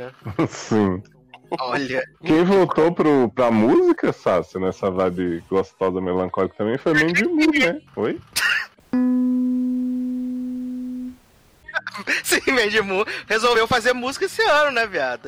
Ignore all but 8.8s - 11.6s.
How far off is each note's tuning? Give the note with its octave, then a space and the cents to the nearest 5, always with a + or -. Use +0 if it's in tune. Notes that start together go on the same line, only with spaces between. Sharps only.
B3 +30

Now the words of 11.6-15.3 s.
Sim, Mandy Moore resolveu fazer música esse ano, né, viado?